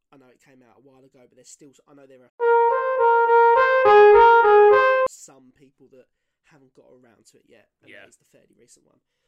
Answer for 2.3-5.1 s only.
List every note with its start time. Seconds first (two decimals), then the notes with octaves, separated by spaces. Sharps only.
2.41 A#4
2.71 C5
2.98 A#4
3.27 A#4
3.56 C5
3.85 G#4
4.14 A#4
4.43 G#4
4.71 C5